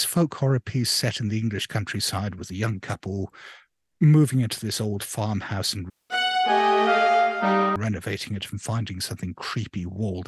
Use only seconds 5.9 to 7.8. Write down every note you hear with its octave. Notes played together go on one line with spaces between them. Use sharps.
F#5
A3 G4 D#5 G#5
F5
G3 D#4